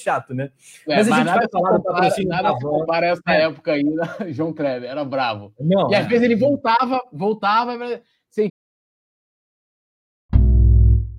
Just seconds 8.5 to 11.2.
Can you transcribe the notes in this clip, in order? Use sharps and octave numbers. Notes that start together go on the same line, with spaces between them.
B1 G#2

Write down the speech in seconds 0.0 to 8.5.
chato, né? É, mas a gente vai falar do patrocínio. Nada se compara essa é. época ainda, João Kleber, era bravo. Não, e às vezes ele voltava, voltava sei